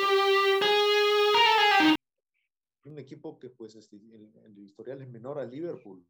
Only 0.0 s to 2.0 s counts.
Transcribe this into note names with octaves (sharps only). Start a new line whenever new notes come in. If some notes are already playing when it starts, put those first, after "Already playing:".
Already playing: G4
G#4
A#4
A4
G#4
G4
D#4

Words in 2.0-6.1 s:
un equipo que pues este, el, el, historial es menor al Liverpool.